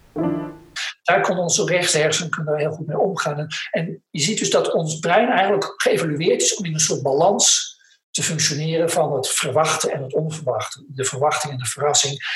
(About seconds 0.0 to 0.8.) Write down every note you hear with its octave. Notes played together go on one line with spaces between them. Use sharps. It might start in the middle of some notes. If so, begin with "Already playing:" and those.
D#3 F3 D4 E4